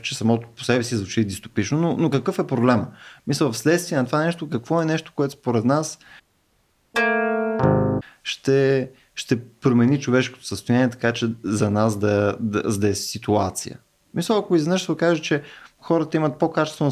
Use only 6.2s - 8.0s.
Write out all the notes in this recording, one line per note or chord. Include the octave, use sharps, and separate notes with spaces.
A3 A#3
G#1 C3